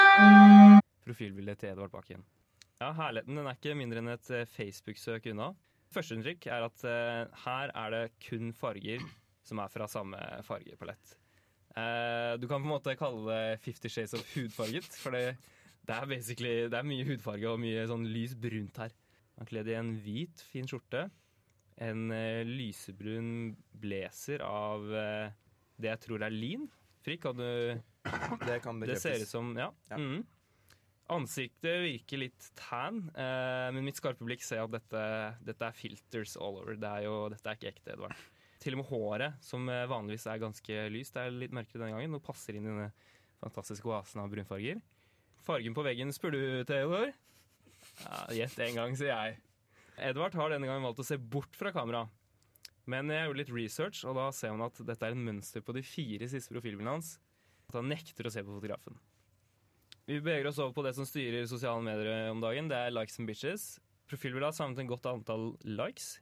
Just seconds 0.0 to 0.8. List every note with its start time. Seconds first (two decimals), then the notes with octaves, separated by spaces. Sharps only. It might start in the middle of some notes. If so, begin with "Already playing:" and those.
Already playing: G4
0.17 G#3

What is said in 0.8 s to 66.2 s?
Profilbildet til Edvard Bakken. Ja, Herligheten den er ikke mindre enn et eh, Facebook-søk unna. Førsteinntrykk er at eh, her er det kun farger som er fra samme fargepalett. Eh, du kan på en måte kalle det Fifty Shades of hudfarget, for det, det er det er mye hudfarge og mye sånn lys brunt her. Han er kledd i en hvit, fin skjorte. En eh, lysebrun blazer av eh, det jeg tror er lin. Frikk, kan du Det kan Det ser ut som Ja. Ja. Mm. Ansiktet virker litt tan, eh, men mitt skarpe blikk ser at dette, dette er filters all over. Det er jo, dette er ikke ekte, Edvard. Til og med håret, som eh, vanligvis er ganske lyst, er litt mørkere denne gangen og passer inn i denne fantastiske oasen av brunfarger. Fargen på veggen, spør du, Theodor? Ja, Gjett en gang, sier jeg. Edvard har denne gangen valgt å se bort fra kamera. Men jeg gjorde litt research, og da ser man at dette er en mønster på de fire siste profilbildene hans. At han nekter å se på fotografen. Vi beveger oss over på det som styrer sosiale medier om dagen. Det er likes and bitches. Profilbildet har samlet en godt antall likes.